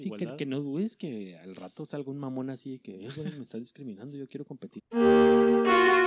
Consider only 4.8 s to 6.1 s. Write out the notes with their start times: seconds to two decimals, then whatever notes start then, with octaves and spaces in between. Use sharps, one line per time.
4.93 A#3 G4
5.66 F4 F#4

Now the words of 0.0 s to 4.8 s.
que, igualdad. que no dudes que al rato salga un mamón así de que, eh, güey, me estás discriminando, yo quiero competir